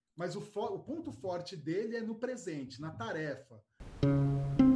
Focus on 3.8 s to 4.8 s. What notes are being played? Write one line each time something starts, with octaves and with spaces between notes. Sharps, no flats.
C#3
C4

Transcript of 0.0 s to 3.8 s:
mas o, o ponto forte dele é no presente, na tarefa,